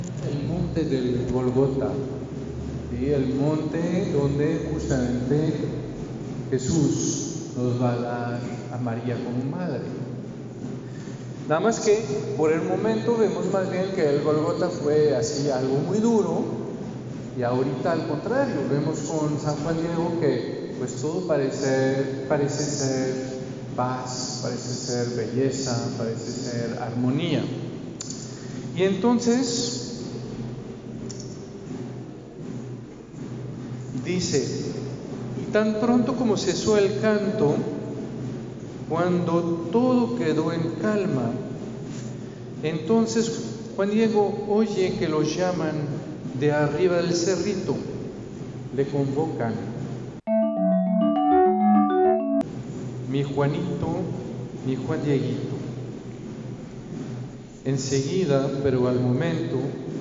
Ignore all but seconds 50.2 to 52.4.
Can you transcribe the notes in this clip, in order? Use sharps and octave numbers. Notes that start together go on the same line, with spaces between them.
A3 E5
D4
F#3
F#3
A3
D4
D4 F#5
F#4
G#3
G#3
D4
F#4
A3 E5
C#4